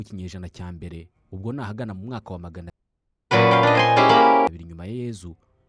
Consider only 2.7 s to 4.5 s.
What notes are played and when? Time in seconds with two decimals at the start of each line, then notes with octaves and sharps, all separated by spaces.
3.31 F#2 A#2 F#3 F#4 B4
3.51 F5 G5
3.63 D4 D#5
3.75 C5 G#5 C6
3.96 G#3 C#4 E4 G4 C5
4.09 A#3 A#5 B5